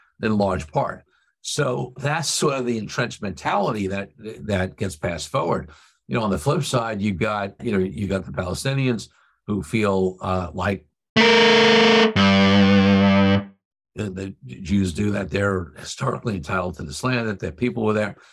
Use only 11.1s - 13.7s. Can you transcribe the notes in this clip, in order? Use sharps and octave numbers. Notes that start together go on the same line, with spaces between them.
A3 A#4
G2